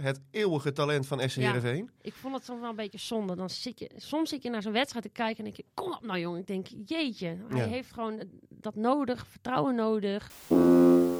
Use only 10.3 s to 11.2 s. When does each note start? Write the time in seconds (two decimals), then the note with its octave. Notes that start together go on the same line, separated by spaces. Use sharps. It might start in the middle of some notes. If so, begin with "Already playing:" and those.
10.50 E2
10.55 F2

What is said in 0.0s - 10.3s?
Het eeuwige talent van SC Ja. Heerenveen. Ik vond het soms wel een beetje zonde. Dan zit je, soms zit je naar zo'n wedstrijd te kijken en denk je, kom op nou jongen. Ik denk, jeetje, hij Ja. heeft gewoon dat nodig, vertrouwen nodig.